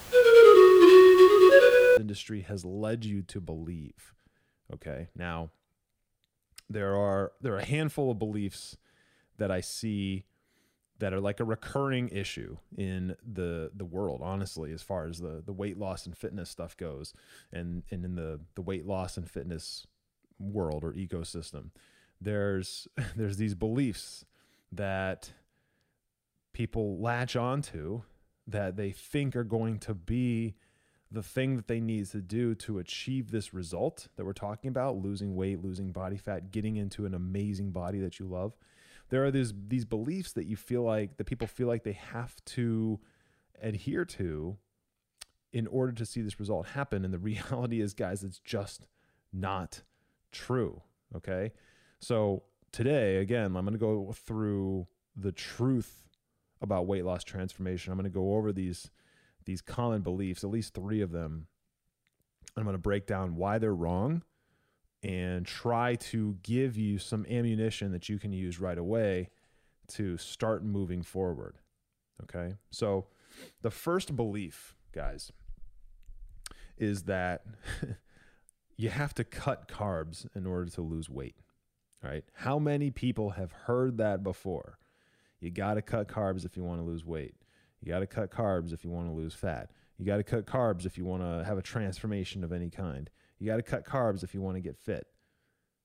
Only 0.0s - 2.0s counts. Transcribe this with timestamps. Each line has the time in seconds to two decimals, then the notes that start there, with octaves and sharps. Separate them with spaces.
0.13 B4
0.24 A#4
0.34 A#4
0.44 G#4
0.55 F#4
0.80 F4
0.86 F#4
1.18 F#4
1.29 G#4
1.39 F#4
1.51 C#5
1.60 B4
1.71 B4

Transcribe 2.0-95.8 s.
industry has led you to believe. Okay. Now, there are there are a handful of beliefs that I see that are like a recurring issue in the the world honestly as far as the the weight loss and fitness stuff goes and and in the the weight loss and fitness world or ecosystem there's there's these beliefs that people latch onto that they think are going to be the thing that they need to do to achieve this result that we're talking about losing weight losing body fat getting into an amazing body that you love there are these these beliefs that you feel like that people feel like they have to adhere to in order to see this result happen. And the reality is guys it's just not true okay? So today again i'm going to go through the truth about weight loss transformation. I'm going to go over these these common beliefs at least 3 of them I'm going to break down why they're wrong and try to give you some ammunition that you can use right away to start moving forward. Okay. So, the first belief, guys, is that you have to cut carbs in order to lose weight. Right? How many people have heard that before? You got to cut carbs if you want to lose weight. You got to cut carbs if you want to lose fat. You got to cut carbs if you want to have a transformation of any kind. You got to cut carbs if you want to get fit.